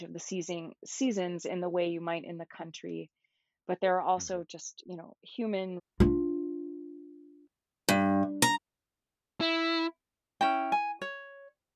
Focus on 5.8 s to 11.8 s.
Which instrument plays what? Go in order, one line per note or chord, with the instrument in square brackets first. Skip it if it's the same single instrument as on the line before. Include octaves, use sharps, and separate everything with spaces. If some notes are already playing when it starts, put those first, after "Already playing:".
[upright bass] D4 F4
[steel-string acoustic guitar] G2
A#5
[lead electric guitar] E4
[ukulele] C#4 E4 G5
G#5
C#5